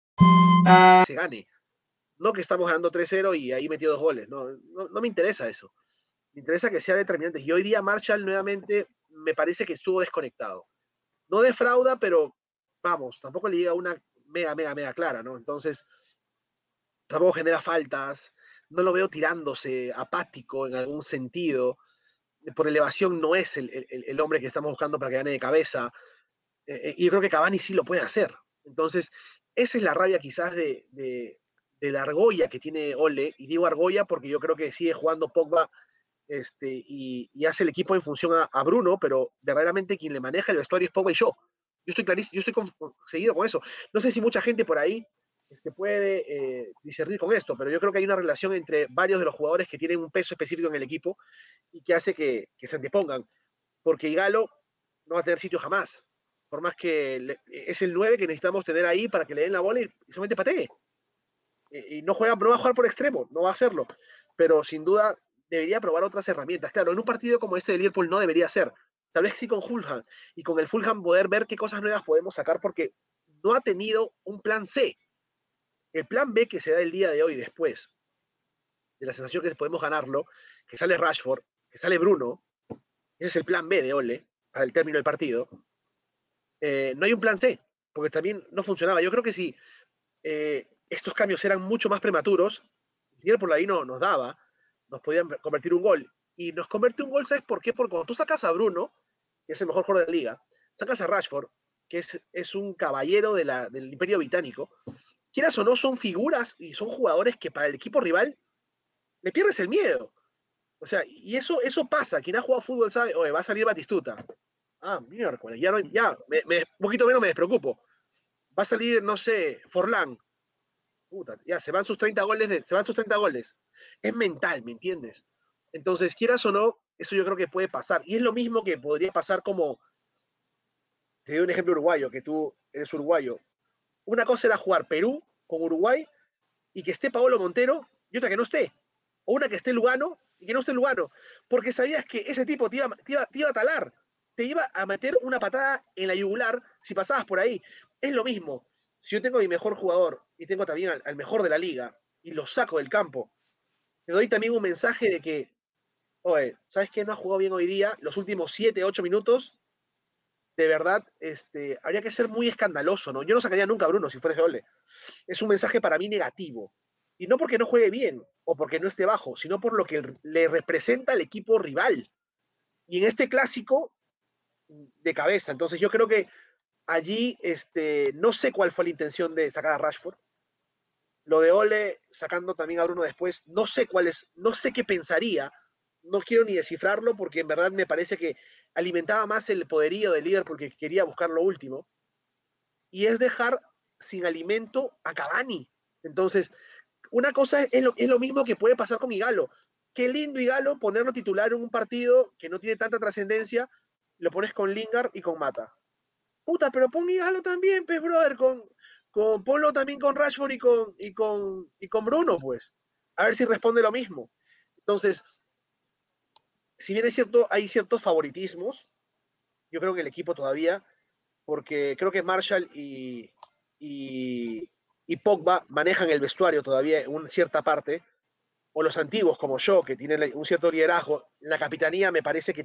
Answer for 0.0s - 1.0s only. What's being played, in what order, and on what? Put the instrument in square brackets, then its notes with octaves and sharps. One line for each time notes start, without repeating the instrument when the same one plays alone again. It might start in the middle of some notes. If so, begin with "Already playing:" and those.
[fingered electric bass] F3 G3 [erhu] C6
[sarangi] F#3 [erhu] F#5